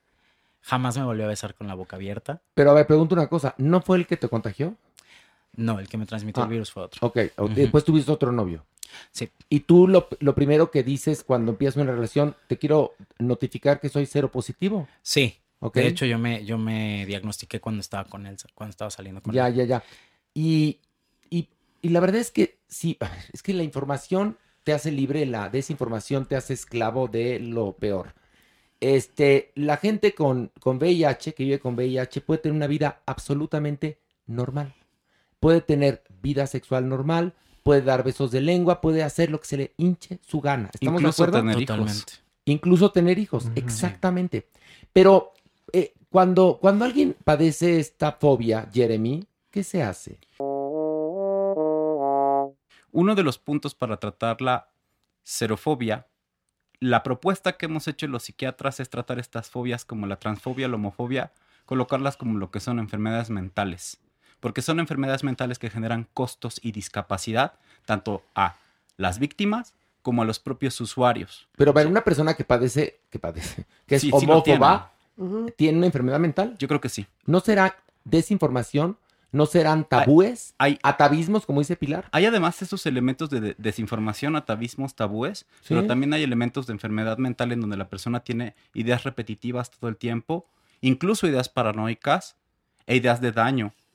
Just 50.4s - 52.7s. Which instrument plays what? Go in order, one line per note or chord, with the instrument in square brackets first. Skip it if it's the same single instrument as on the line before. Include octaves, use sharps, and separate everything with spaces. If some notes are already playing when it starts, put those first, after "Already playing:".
Already playing: [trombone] C#3
D#3
G3
D#3
C#3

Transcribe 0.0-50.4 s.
Jamás me volvió a besar con la boca abierta. Pero a ver, pregunto una cosa, ¿no fue el que te contagió? No, el que me transmitió Ah, el virus fue otro. Ok, después tuviste otro novio. Sí. Y tú lo, lo primero que dices cuando empiezas una relación, te quiero notificar que soy cero positivo. Sí. Ok. De hecho, yo me, yo me diagnostiqué cuando estaba con él, cuando estaba saliendo con Ya, él. ya, ya. Y, y, y la verdad es que sí, es que la información te hace libre, la desinformación te hace esclavo de lo peor. Este, la gente con, con VIH, que vive con VIH, puede tener una vida absolutamente normal. Puede tener vida sexual normal, puede dar besos de lengua, puede hacer lo que se le hinche su gana. ¿Estamos Incluso de acuerdo? tener hijos. Totalmente. Incluso tener hijos, exactamente. Pero eh, cuando, cuando alguien padece esta fobia, Jeremy, ¿qué se hace?